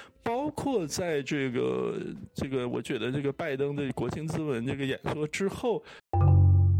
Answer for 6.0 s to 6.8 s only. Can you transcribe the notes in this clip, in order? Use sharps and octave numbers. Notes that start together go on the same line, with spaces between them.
F#2
C#3
F#2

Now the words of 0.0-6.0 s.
包括在这个这个，我觉得这个拜登的。国情咨文这个演说之后，